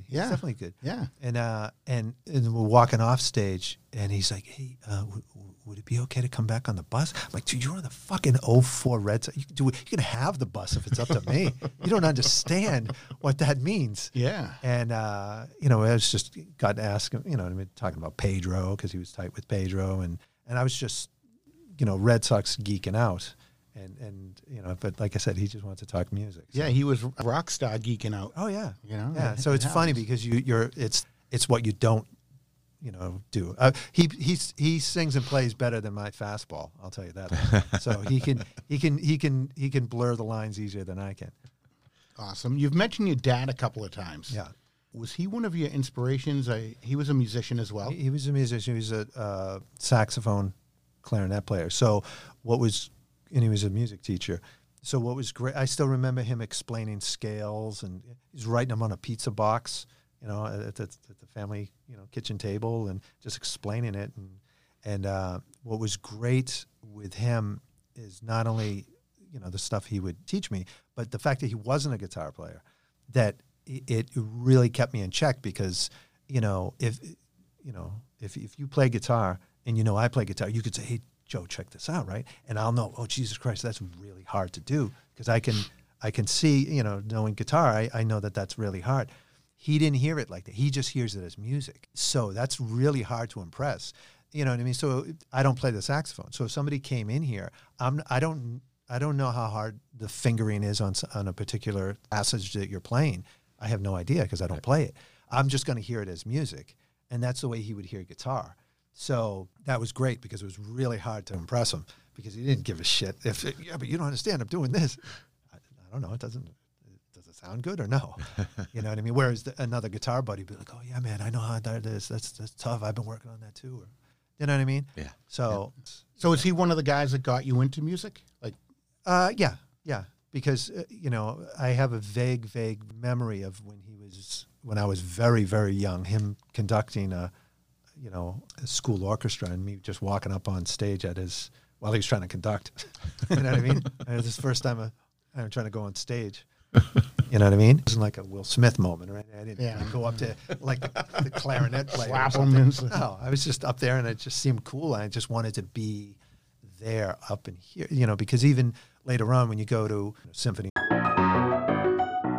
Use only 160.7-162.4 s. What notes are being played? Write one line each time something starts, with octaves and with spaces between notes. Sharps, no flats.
G#6
A#1
D#6
F#2
B2
E5
G#1
F#4
F#5
B1